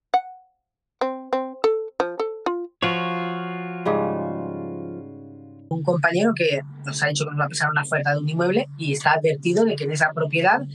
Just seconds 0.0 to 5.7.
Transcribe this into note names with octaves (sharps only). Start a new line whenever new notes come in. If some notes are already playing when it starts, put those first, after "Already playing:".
F#5
C4
C4
A4
F3
A4
F4
F3 F4 F#4 C#5
G#2 C#3 G3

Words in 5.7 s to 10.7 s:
un compañero que nos ha dicho que nos va a pasar una oferta de un inmueble y está advertido de que en esa propiedad